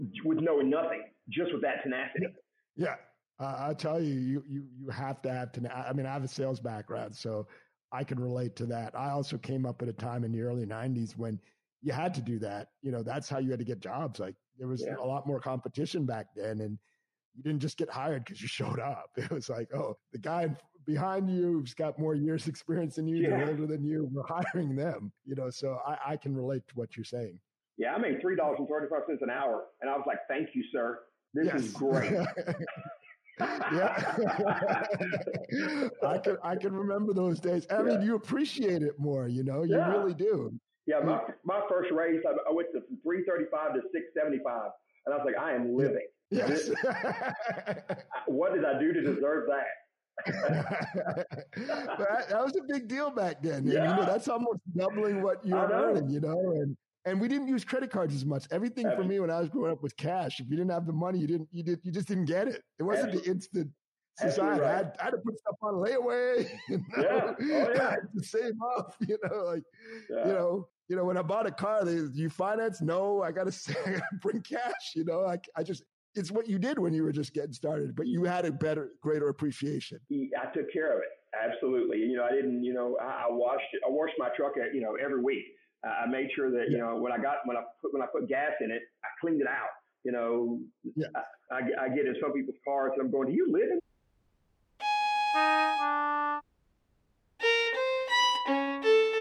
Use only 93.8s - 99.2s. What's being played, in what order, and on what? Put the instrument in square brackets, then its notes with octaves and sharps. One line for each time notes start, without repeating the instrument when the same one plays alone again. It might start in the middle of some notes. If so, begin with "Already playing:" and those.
[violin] G#5
[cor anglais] D#4
D4
[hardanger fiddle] A#4
C5
B5
C#4
A4